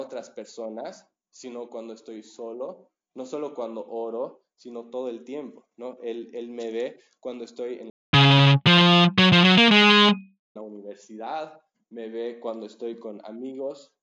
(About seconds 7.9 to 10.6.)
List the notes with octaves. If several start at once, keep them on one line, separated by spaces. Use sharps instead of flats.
C#3
F3
F#3
F3
F#3
A#3
G#3